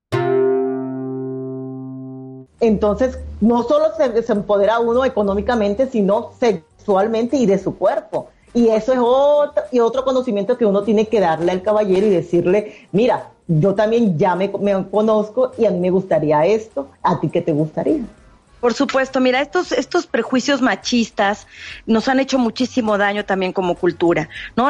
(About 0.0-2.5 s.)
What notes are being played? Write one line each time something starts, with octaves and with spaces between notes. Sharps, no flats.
C3 F4